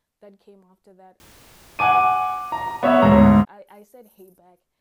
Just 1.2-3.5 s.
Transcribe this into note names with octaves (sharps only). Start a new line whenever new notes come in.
F#5 G#5 D6 D#7
A#5
B3 C#5 E5
D2 G#2 A#5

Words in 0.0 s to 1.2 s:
that came after that.